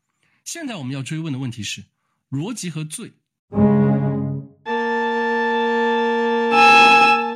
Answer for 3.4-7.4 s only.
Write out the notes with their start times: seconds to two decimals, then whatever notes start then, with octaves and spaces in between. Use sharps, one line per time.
3.52 G2 C#3 G#3
4.67 A#3 A5
6.55 G#5 E6